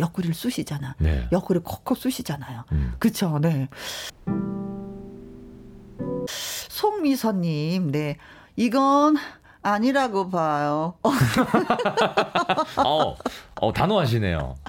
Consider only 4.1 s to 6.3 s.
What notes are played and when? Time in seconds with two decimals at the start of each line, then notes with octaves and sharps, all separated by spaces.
4.27 B2 G3 A3 E4
5.99 D3 F#3 B3 C#4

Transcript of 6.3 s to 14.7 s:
송미선님, 네. 이건 아니라고 봐요. 어, 어, 단호하시네요.